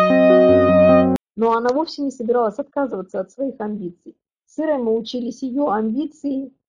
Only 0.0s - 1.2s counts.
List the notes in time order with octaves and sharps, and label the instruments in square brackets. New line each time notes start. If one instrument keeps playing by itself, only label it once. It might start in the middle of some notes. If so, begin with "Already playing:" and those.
Already playing: [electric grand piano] F#3 [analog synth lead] D#5
[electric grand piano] C4
F#4
F#2
F#3
C4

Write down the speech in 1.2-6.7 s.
Но она вовсе не собиралась отказываться от своих амбиций. С Ирой мы учились ее амбиции